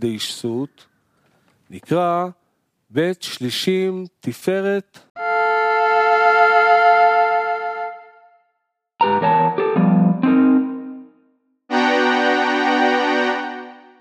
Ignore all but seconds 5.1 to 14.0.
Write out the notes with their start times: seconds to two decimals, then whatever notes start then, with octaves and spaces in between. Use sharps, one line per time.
5.20 A4 F5
9.01 G#2 G4 B4 A#5
9.21 E2 A#4 C#5 A5
9.58 G4 A4
9.76 F3 G3 B3
10.23 C4 D#4 A#4
11.69 B3 D4 F#4 F#5 G5 A#5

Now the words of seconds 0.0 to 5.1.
דאישסות, נקרא בית שלישים תפארת